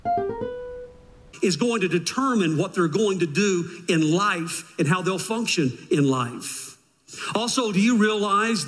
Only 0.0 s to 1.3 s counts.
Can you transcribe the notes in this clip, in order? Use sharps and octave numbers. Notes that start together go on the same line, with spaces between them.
F5
G4
A#4
B4